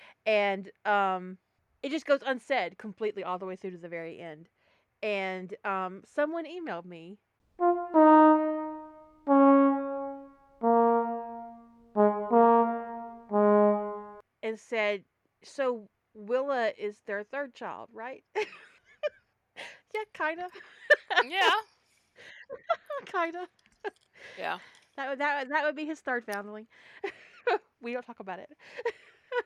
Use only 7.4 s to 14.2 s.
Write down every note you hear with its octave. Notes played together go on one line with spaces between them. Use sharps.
F4
D#4
C#4
A#3
G#3
A#3
G#3